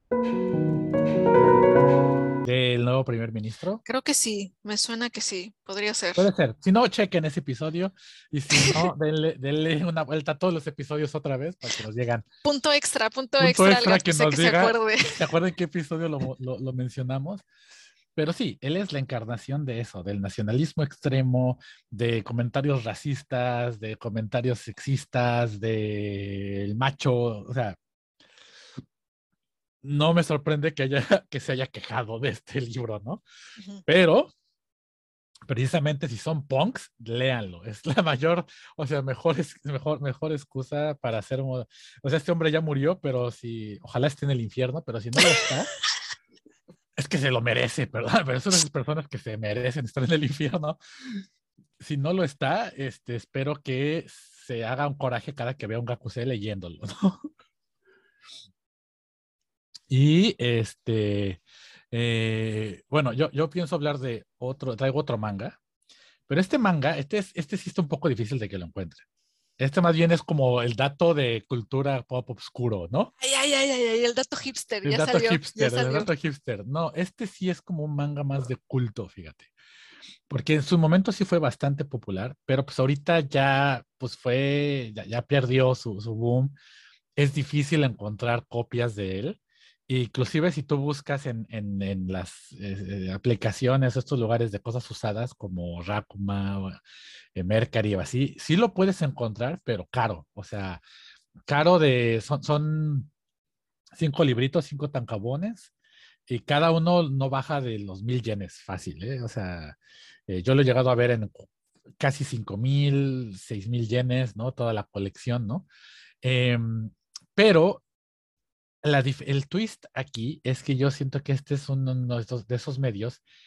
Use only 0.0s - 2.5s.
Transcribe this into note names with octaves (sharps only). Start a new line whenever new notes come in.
A#3 B4
F#3
D#3
D#3
A#3 C#5
F#3
A#4
B2 B4
A#4
B4
B2
C#5
C#3 B4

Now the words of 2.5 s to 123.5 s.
¿Del nuevo primer ministro? Creo que sí, me suena que sí, podría ser. Puede ser. Si no, chequen ese episodio y si no, denle, una vuelta a todos los episodios otra vez para que nos llegan. Punto extra, punto, extra, que, nos se acuerde. ¿Se acuerdan qué episodio lo, lo mencionamos? Pero sí, él es la encarnación de eso, del nacionalismo extremo, de comentarios racistas, de comentarios sexistas, del macho, o sea, no me sorprende que, haya, que se haya quejado de este libro, ¿no? Pero precisamente si son punks, léanlo. Es la mayor, o sea, mejor, mejor, mejor excusa para hacer. O sea, este hombre ya murió, pero si, ojalá esté en el infierno, pero si no lo está, es que se lo merece, ¿verdad? Pero son esas personas que se merecen estar en el infierno. Si no lo está, este, espero que se haga un coraje cada que vea un Gakusei leyéndolo, ¿no? Y este, eh, bueno, yo, yo pienso hablar de otro, traigo otro manga, pero este manga, este, es, este sí está un poco difícil de que lo encuentre. Este más bien es como el dato de cultura pop oscuro, ¿no? Ay, ay, ay, ay, el dato hipster, el dato hipster, El dato hipster. No, este sí es como un manga más de culto, fíjate. Porque en su momento sí fue bastante popular, pero pues ahorita ya, pues fue, ya, perdió su, su boom. Es difícil encontrar copias de él. Inclusive si tú buscas en, las eh, eh, aplicaciones, estos lugares de cosas usadas como Rakuma, eh, o así, sí lo puedes encontrar, pero caro. O sea, caro de, son, son cinco libritos, cinco tancabones, y cada uno no baja de los mil yenes fácil, ¿eh? O sea, yo lo he llegado a ver en casi cinco mil, seis mil yenes, ¿no? Toda la colección, ¿no? Em, el twist aquí es que yo siento que este es uno de esos, medios